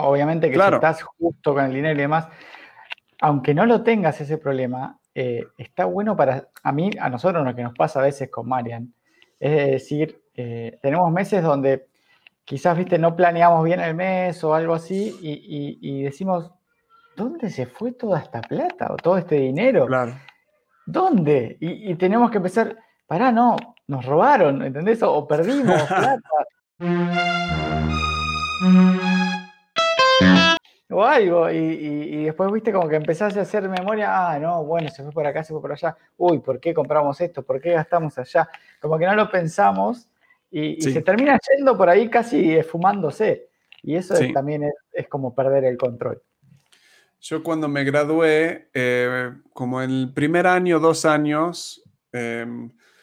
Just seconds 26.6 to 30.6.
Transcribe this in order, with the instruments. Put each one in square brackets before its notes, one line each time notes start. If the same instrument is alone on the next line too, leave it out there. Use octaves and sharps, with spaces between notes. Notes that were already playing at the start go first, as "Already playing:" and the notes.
[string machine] F3
F5
D#2
D#6
D#6
F#3
G#5
[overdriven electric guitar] E5
C5
F#2
E4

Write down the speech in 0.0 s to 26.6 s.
Obviamente que si estás justo con el dinero y demás, aunque no lo tengas ese problema, eh, está bueno para, a mí, a nosotros lo que nos pasa a veces con Marian, es decir, eh, tenemos meses donde quizás, viste, no planeamos bien el mes o algo así y decimos, ¿dónde se fue toda esta plata o todo este dinero? Claro. ¿Dónde? Y, tenemos que empezar, pará, no, nos robaron, ¿entendés? O, perdimos plata